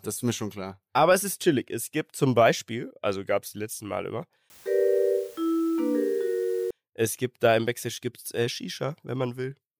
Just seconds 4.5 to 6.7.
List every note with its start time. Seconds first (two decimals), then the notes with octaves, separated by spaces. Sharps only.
4.66 G4 A#4 B4 D5
5.37 E4
5.78 A#3 D4 B4
5.94 G4 G#4 A#4
6.21 F#4 A#4